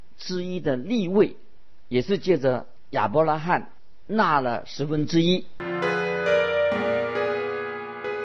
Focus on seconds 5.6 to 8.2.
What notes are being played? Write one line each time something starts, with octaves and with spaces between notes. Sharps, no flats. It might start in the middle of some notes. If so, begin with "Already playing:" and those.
Already playing: F2 D3 F3 F4
G#4 B4
A#4 D5
A#2 G#3 B3
G#4 B4
G#4 B4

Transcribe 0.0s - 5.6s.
之一的立位，也是借着亚伯拉罕纳了十分之一。